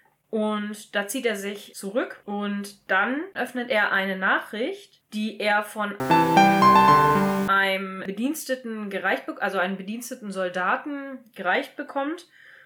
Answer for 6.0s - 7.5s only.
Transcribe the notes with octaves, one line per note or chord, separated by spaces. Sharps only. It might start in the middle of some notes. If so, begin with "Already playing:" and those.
Already playing: C3
E3 A5
G3 G5
C2 C6
A5
D3 C6
G3